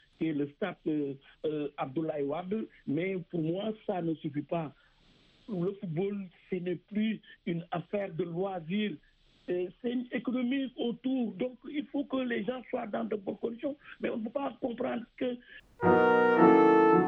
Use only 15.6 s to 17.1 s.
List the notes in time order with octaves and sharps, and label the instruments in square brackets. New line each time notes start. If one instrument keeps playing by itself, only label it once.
[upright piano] B2 F#3 B3 D#4 [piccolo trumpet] A#4
[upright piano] D#3 F#3 A#3 C#4 E4 [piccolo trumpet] A4
[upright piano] D3 F#3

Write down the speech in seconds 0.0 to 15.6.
qui est le stade Abdoulaye Wade. Mais pour moi, ça ne suffit pas. Le football, ce n'est plus une affaire de loisirs une économie autour. Donc, il faut que les gens soient dans de bonnes conditions. Mais on ne peut pas comprendre que